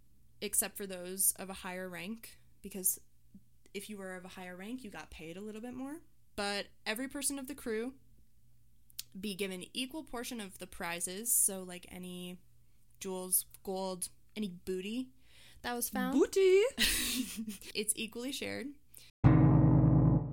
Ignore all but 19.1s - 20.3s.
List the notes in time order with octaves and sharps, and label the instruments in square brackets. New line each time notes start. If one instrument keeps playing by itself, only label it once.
[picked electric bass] A1 C3 D#3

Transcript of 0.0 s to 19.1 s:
except for those of a higher rank, because if you were of a higher rank, you got paid a little bit more. But every person of the crew be given equal portion of the prizes, so like any jewels, gold, any booty that was found. Booty! it's equally shared.